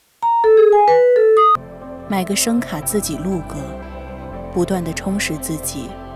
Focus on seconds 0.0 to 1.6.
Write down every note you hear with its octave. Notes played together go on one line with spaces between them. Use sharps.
A#5
A4
G#4
G#5
B4
A4
D#6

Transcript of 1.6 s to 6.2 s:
买个声卡自己录歌。不断的充实自己，